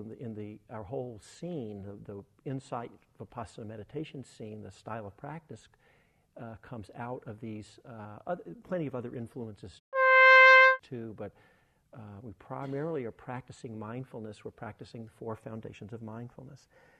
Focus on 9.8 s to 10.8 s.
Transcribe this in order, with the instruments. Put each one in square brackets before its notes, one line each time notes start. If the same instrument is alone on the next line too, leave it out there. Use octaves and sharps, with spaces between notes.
[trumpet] C5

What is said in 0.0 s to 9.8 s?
in the, in the our whole scene, the, the insight vipassana meditation scene, the style of practice, uh, comes out of these uh, other, plenty of other influences